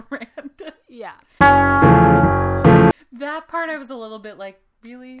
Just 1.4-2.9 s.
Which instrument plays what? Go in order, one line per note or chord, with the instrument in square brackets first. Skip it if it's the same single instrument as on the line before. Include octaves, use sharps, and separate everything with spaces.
[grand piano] F#1 [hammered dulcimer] C#4
[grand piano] E2 C#3 F3 A3
F#1
E2 C#3 F3 A3